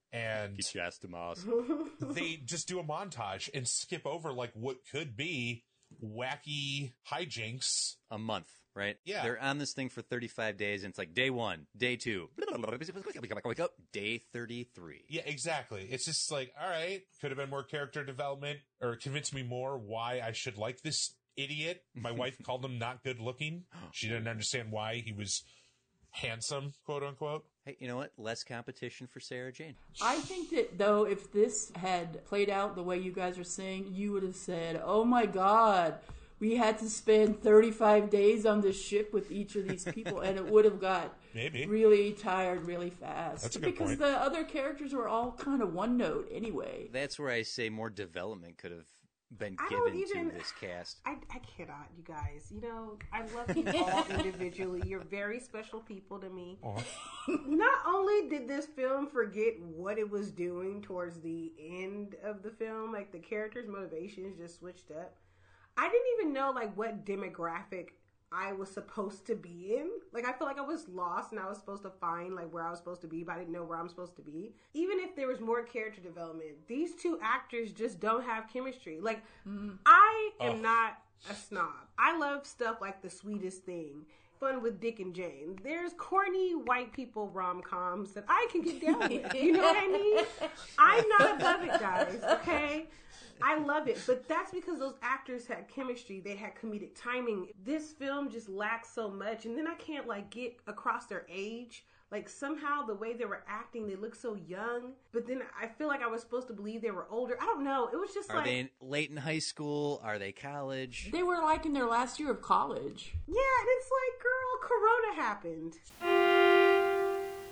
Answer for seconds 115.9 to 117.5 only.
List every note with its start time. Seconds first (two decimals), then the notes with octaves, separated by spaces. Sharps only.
116.02 F4 G4